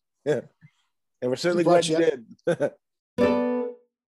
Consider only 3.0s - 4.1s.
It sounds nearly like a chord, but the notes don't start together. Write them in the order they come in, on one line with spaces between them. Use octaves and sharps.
B3 D5 A4